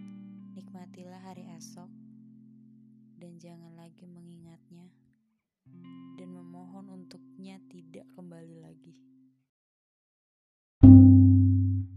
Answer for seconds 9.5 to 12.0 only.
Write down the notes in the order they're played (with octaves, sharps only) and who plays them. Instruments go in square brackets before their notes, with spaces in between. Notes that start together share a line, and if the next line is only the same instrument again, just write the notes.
[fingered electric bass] G2 C4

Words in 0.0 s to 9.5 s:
nikmatilah hari esok dan jangan lagi mengingatnya dan memohon untuknya tidak kembali lagi.